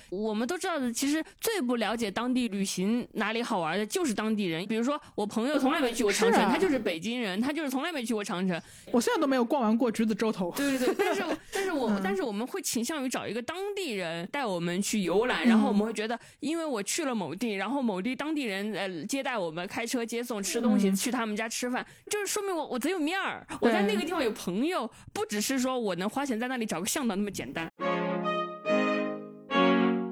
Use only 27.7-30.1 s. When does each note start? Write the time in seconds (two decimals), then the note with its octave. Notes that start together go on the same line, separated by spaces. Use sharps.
27.80 F3 G#3 C#4 C#5
28.23 D#5
28.66 D#3 G#3 C4 D#5
29.52 F#3 A#3 C#4 C#5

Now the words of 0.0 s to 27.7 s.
我们都知道的，其实最不了解当地旅行哪里好玩的就是当地人。比如说，我朋友从来没去过长城，啊他就是北京人，他就是从来没去过长城。我现在都没有逛完过橘子洲头。对对对， 但是但是我、但是我们会倾向于找一个当地人带我们去游览，然后我们会觉得，因为我去了某地，然后某地当地人呃接待我们，开车接送，吃东西，去他们家吃饭，就是说明我我贼有面儿，我在那个地方有朋友，不只是说我能花钱在那里找个向导那么简单。